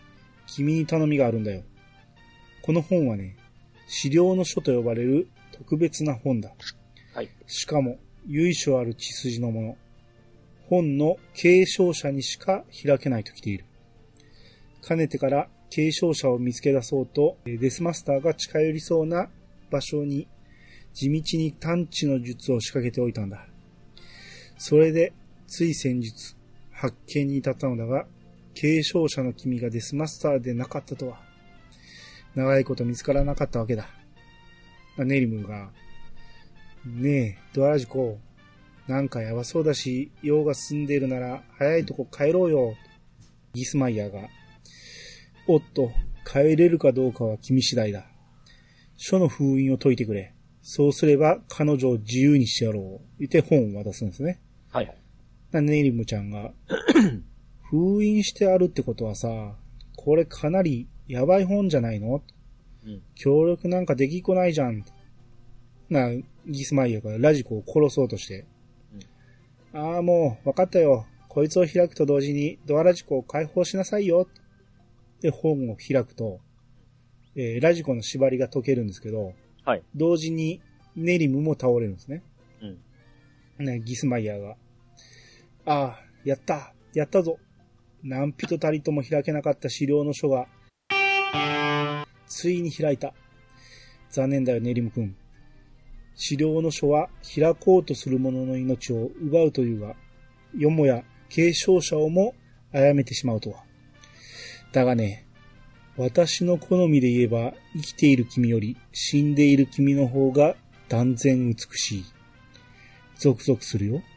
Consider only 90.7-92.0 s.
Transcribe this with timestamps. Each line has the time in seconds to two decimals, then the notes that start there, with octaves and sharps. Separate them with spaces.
90.91 G4
91.34 D3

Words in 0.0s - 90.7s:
君に頼みがあるんだよ。この本はね、資料の書と呼ばれる特別な本だ。はい。しかも、由緒ある血筋のもの。本の継承者にしか開けないと来ている。かねてから継承者を見つけ出そうと、デスマスターが近寄りそうな場所に地道に探知の術を仕掛けておいたんだ。それで、つい先日、発見に至ったのだが、継承者の君がデスマスターでなかったとは。長いこと見つからなかったわけだ。ネリムが、ねえ、ドアラジコ、なんかやばそうだし、用が進んでいるなら、早いとこ帰ろうよ。ギスマイヤーが、おっと、帰れるかどうかは君次第だ。書の封印を解いてくれ。そうすれば彼女を自由にしてやろう。言って本を渡すんですね。ネリムちゃんが、封印してあるってことはさ、これかなりやばい本じゃないの？うん。協力なんかできっこないじゃん。な、ギスマイヤーがラジコを殺そうとして。ああ、もう、わかったよ。こいつを開くと同時にドアラジコを解放しなさいよ。で、本を開くと、えーラジコの縛りが解けるんですけど、はい。同時にネリムも倒れるんですね。うん。ね、ギスマイヤーが。ああ、やったやったぞ何人たりとも開けなかった資料の書が、